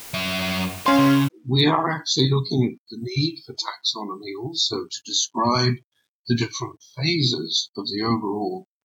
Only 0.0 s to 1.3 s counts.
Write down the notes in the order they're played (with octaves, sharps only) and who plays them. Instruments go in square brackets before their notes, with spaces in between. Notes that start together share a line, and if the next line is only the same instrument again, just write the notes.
[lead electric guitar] F#2 E5
[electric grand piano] C#4 C6 [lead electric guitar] F5
[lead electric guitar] C#3